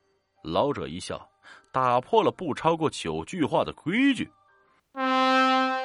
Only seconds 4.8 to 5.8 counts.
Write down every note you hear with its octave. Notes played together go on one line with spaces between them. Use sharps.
C4